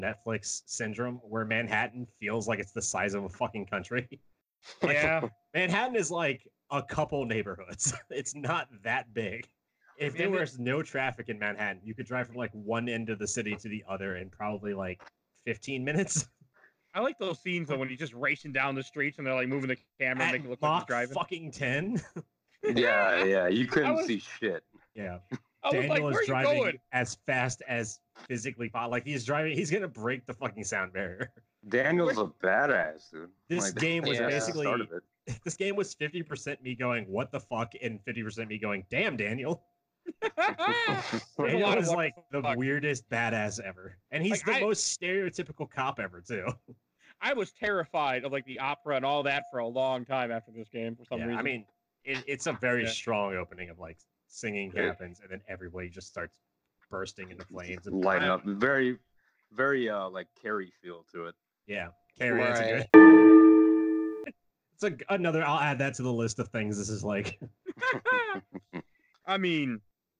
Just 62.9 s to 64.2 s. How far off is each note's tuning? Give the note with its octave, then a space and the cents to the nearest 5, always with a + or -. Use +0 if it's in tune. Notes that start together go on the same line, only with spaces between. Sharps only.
E4 -45 A4 -20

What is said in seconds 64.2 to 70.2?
good. It's a, another. I'll add that to the list of things. This is like, I mean,